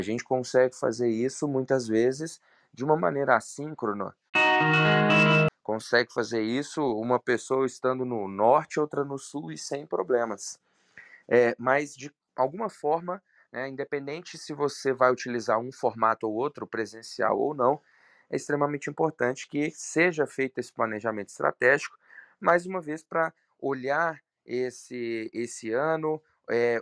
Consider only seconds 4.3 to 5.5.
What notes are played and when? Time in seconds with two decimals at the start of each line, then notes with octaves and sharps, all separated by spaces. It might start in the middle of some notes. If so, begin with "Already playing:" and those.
4.35 D#4 F#4
4.60 D#3
4.73 F#4
4.85 G#3
5.09 D#3 E4
5.26 E4